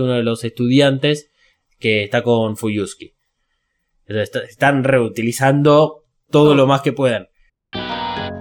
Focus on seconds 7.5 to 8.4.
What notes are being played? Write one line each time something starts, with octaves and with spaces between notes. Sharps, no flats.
B1 G4 B4
A#3 D#4
F#1 G#5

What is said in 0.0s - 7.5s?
uno de los estudiantes que está con está- están reutilizando todo lo más que puedan.